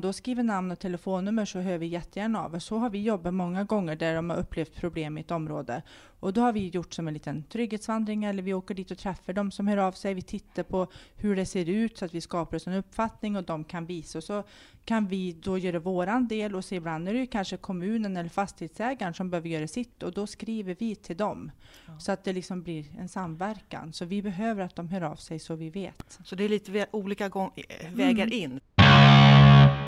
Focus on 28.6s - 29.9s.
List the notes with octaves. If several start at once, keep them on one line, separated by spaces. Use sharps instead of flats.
C#2 G2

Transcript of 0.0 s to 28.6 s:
då skriva namn och telefonnummer så hör vi jättegärna av oss. Så har vi jobbat många gånger där de har upplevt problem i ett område. Och då har vi gjort som en liten trygghetsvandring eller vi åker dit och träffar dem som hör av sig. Vi tittar på hur det ser ut så att vi skapar oss en uppfattning och de kan visa. Och så kan vi då göra våran del och se ibland är det kanske kommunen eller fastighetsägaren som behöver göra sitt och då skriver vi till dem. Ja. Så att det liksom blir en samverkan. Så vi behöver att de hör av sig så vi vet. Så det är lite olika gång- eh, vägar in.